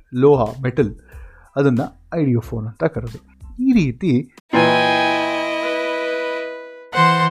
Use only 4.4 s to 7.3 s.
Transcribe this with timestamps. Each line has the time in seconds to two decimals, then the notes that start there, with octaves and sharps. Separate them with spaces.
4.53 A#2 E3 E4 D#5 G5 G#5
5.62 B4
6.93 E3 C5 F#5 C6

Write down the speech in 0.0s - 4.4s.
ಲೋಹ, ಮೆಟಲ್, ಅದನ್ನು ಐಡಿಯೋಫೋನ್ ಅಂತ ಕರೆದ್ರು. ಈ ರೀತಿ